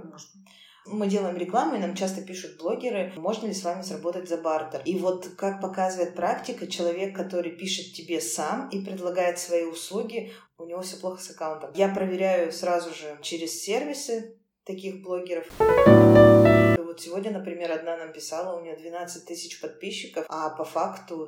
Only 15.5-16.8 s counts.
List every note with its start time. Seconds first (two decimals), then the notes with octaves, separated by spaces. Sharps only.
15.60 A4
15.69 B4
15.78 C#5
15.86 A2 F#3 B3 D4 D5
16.15 D5
16.45 E5